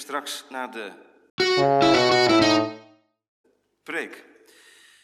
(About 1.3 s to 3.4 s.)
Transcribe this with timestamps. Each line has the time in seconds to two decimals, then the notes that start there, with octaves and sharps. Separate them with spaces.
1.40 F#4
1.58 C#3
1.82 E4
1.94 B2 F#4
2.11 F#4
2.29 A2 E4
2.42 D#4